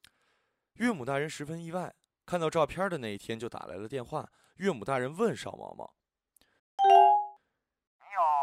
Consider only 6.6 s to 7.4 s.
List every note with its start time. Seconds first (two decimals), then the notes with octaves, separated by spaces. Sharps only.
6.79 G5
6.84 G4
6.90 F5
6.95 G#5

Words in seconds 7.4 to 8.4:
：“你有